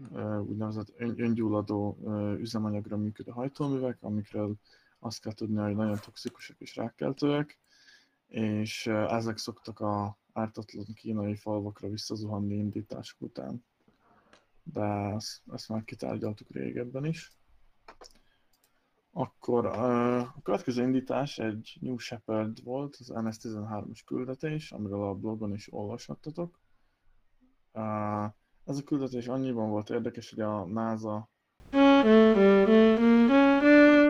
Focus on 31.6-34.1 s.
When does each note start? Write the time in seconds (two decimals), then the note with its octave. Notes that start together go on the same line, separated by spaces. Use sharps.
31.75 C#4
32.06 A3
32.38 G3
32.69 A3
33.01 A#3
33.32 C#4
33.64 D4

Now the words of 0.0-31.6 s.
úgynevezett ön, öngyulladó üzemanyagra működő hajtóművek, amikről azt kell tudni, hogy nagyon toxikusak és rákkeltőek, és ezek szoktak a, ártatlan kínai falvakra visszazuhanni indítások után. De ezt, ezt már kitárgyaltuk régebben is. Akkor a következő indítás egy New Shepard volt, az NS-13-as küldetés, amiről a blogon is olvashattatok. Ez a küldetés annyiban volt érdekes, hogy a NASA